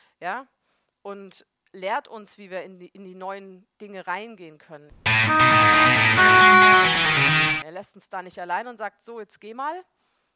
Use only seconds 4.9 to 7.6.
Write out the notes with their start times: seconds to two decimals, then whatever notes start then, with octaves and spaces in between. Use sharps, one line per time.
5.07 A2
5.29 D#4
5.40 B2
5.51 A2
5.62 G#2
5.73 A2
5.85 B2
5.96 A2
6.18 G#2 F#4
6.29 A2
6.41 G#3
6.62 G#3
6.73 F#3
6.85 E3
6.96 E3
7.06 D#3
7.16 C#3
7.26 D#3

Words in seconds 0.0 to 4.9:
ja, und lehrt uns, wie wir in die, in die neuen Dinge reingehen können.